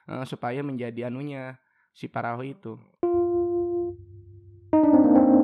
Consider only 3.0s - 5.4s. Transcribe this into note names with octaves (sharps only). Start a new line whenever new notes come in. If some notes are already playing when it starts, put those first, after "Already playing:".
F4
D#4
D4
C4
A#3
C4